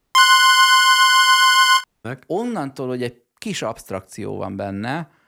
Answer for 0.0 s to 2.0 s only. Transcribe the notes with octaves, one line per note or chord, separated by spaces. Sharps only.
C6 F#6